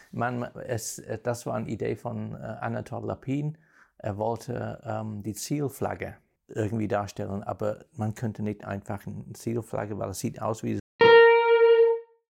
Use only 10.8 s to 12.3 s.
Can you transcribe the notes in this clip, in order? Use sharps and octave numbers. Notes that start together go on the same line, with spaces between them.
A#4